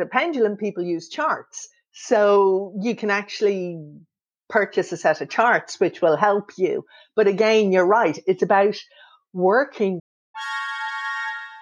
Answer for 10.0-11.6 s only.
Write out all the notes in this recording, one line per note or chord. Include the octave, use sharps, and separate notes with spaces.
A5 C#6 F6 G6 G#6 A#6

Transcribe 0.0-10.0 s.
pendulum, people use charts. So you can actually purchase a set of charts, which will help you. But again, you're right. It's about working